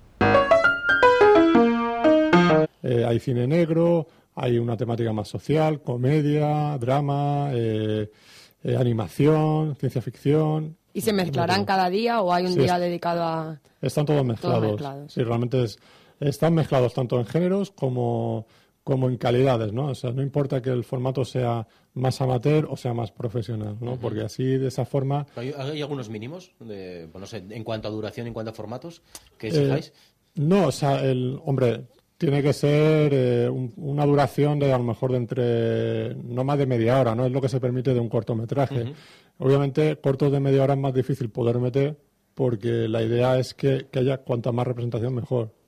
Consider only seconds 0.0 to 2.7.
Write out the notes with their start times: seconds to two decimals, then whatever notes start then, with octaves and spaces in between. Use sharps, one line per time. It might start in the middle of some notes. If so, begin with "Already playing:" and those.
0.21 G#1
0.34 C#5
0.51 E5
0.64 F6
0.89 G6
1.03 B4
1.21 G#4
1.35 E4
1.55 A#3
2.04 D#4
2.33 F3
2.49 D#3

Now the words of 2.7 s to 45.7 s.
eh, hay cine negro, hay una temática más social, comedia, drama, eh, eh, animación, ciencia ficción. ¿Y se mezclarán cada día o hay un Sí, día es- dedicado a...? Están todos mezclados. mezclados. Sí, realmente es- están mezclados tanto en géneros como, como en calidades, ¿no? O sea, no importa que el formato sea más amateur o sea más profesional, ¿no? Porque así, de esa forma, ¿Hay, hay algunos mínimos, de, pues no sé, en cuanto a duración, en cuanto a formatos, que Eh, exijáis? no, o sea, el hombre tiene que ser eh, un- una duración de a lo mejor de entre no más de media hora, no es lo que se permite de un cortometraje. Obviamente, cortos de media hora es más difícil poder meter porque la idea es que, que haya cuanta más representación mejor.